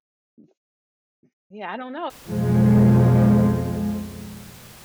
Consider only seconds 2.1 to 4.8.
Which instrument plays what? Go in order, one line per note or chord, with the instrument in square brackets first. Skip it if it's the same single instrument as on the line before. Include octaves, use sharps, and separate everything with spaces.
[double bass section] B1 F2 F3 G#3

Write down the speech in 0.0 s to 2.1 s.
yeah, I don't know.